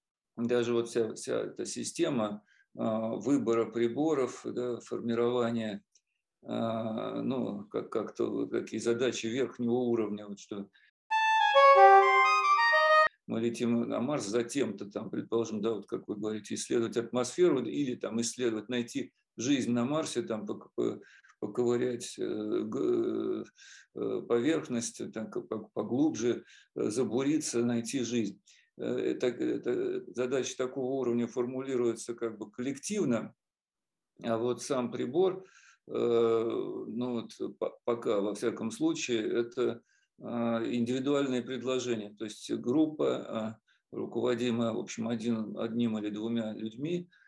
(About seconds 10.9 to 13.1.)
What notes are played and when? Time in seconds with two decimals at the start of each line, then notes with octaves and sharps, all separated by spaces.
11.11 A5
11.40 G#5
11.55 C#5
11.76 G4
12.02 C6
12.24 D#6
12.43 D6
12.58 A#5
12.73 D#5
12.89 D#5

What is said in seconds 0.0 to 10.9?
даже вот вся, вся эта система а, выбора приборов, да, формирования, а, ну, как, как-то такие задачи верхнего уровня, вот что